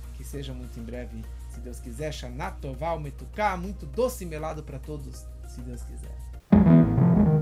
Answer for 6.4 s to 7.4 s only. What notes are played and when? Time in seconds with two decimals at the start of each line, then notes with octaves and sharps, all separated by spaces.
6.52 B1 F2 F#3 G#3
6.66 E3 A#3 B3
6.82 A1
6.97 C3 F3
7.13 D1 G1 D#2 G#3
7.26 D#3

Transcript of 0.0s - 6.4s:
que seja muito em breve, se Deus quiser. Shanatová, Metuká, muito doce melado para todos, se Deus quiser.